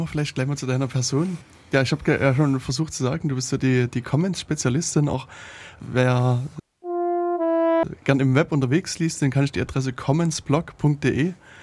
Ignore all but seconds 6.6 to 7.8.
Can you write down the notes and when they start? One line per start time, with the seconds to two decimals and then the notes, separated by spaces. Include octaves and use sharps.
6.84 F4
7.38 E4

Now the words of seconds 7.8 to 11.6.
gern im Web unterwegs liest, den kann ich die Adresse commentsblog.de